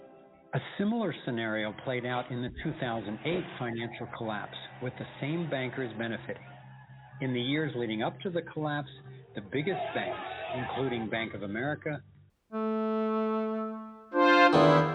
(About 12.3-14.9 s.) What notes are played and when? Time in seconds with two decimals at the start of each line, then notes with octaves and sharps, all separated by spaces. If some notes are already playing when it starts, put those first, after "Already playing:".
12.52 A3
14.14 D4 F4 C5
14.53 E2 D#3 E4